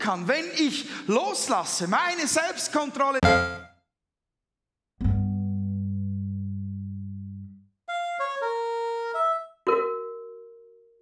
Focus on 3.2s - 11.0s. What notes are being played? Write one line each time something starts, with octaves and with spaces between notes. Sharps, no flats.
F2 F5
G2 B3
F5
C#5
A#4
E5
F#4 A#4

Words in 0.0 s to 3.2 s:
kann, wenn ich loslasse, meine Selbstkontrolle